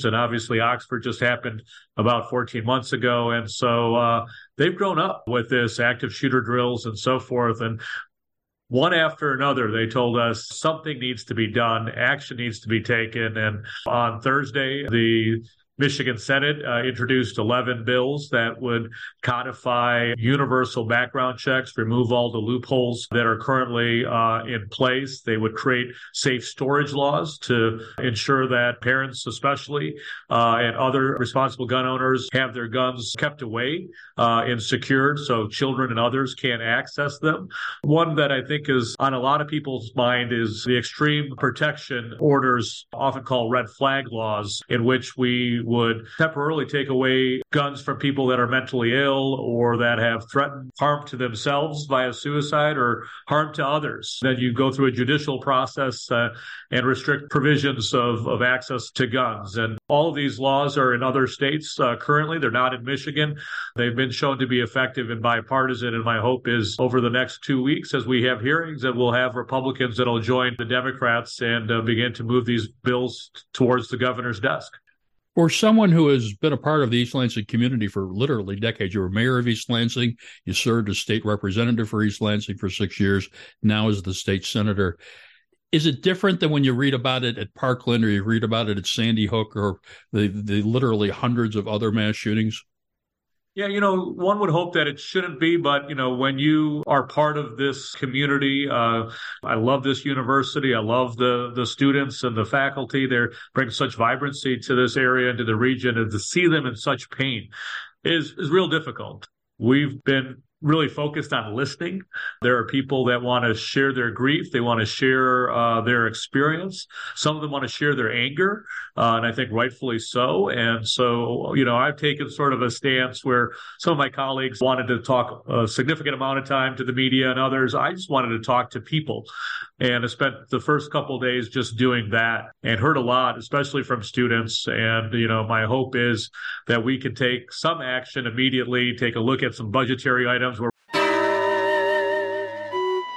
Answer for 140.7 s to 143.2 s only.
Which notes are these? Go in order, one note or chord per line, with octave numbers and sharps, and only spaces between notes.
G#2 D#4 E4 G4 D5 A#5
F#4 B5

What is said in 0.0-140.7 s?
And obviously Oxford just happened about 14 months ago. And so, uh, they've grown up with this active shooter drills and so forth. And one after another, they told us something needs to be done, action needs to be taken. And on Thursday, the Michigan Senate uh, introduced 11 bills that would codify universal background checks, remove all the loopholes that are currently uh, in place. They would create safe storage laws to ensure that parents, especially, uh, and other responsible gun owners have their guns kept away uh, and secured so children and others can't access them. One that I think is on a lot of people's mind is the extreme protection orders, often called red flag laws, in which we would temporarily take away guns from people that are mentally ill or that have threatened harm to themselves via suicide or harm to others. Then you go through a judicial process uh, and restrict provisions of, of access to guns. And all of these laws are in other states uh, currently. They're not in Michigan. They've been shown to be effective and bipartisan. And my hope is over the next two weeks, as we have hearings, that we'll have Republicans that'll join the Democrats and uh, begin to move these bills towards the governor's desk. For someone who has been a part of the East Lansing community for literally decades, you were mayor of East Lansing, you served as state representative for East Lansing for six years, now as the state senator. Is it different than when you read about it at Parkland or you read about it at Sandy Hook or the, the literally hundreds of other mass shootings? Yeah, you know, one would hope that it shouldn't be, but you know, when you are part of this community, uh, I love this university. I love the the students and the faculty. They bring such vibrancy to this area and to the region, and to see them in such pain is is real difficult. We've been really focused on listening. There are people that want to share their grief. They want to share uh, their experience. Some of them want to share their anger, uh, and I think rightfully so. And so, you know, I've taken sort of a stance where some of my colleagues wanted to talk a significant amount of time to the media and others. I just wanted to talk to people. And I spent the first couple days just doing that and heard a lot, especially from students. And, you know, my hope is that we can take some action immediately, take a look at some budgetary items where